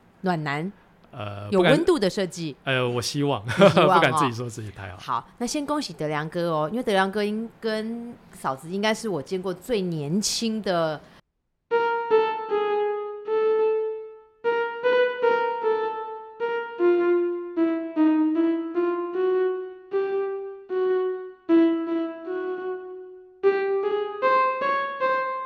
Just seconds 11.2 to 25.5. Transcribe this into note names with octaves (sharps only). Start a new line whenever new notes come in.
A#4
A4
G#4
A4
A#4
B4
A#4
A4
A#4
F4
E4
D#4
E4
F4
F#4
G4
F#4
E4
E4
F#4
G4
G#4
C5
C#5
C5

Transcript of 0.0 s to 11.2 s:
暖男。呃，有温度的设计。呃，我希望，不敢自己说自己太好。好，那先恭喜德良哥哦，因为德良哥应跟嫂子应该是我见过最年轻的